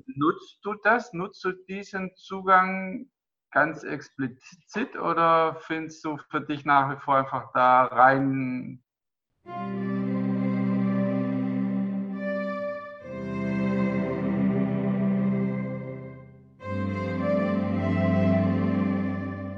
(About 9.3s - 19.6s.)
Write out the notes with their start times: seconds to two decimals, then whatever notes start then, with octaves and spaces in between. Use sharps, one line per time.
9.46 B2 G3 C4 F4
9.77 D5
10.06 C5
10.36 C5
10.80 D5
12.14 D5
13.03 E2 C3 G3 C5
14.82 C5
16.60 G2 F3 A3 C4 C5
16.90 C5
17.20 D5
17.79 E5
18.09 E5
18.39 D5